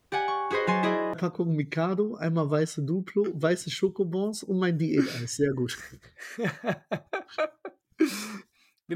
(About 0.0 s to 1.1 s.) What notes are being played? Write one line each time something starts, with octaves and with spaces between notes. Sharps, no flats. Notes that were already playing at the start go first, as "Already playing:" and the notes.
G4 D5 F#5 G#5
C#6
F#4 G#4 B4 C5 D#5
F#3 F#4 G#5 C6 A6 D#7
E4 G#4 D5 D#5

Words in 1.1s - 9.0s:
Packungen Mikado, einmal weiße Duplo, weiße Schokobons und mein Diäteis. Sehr gut. Wir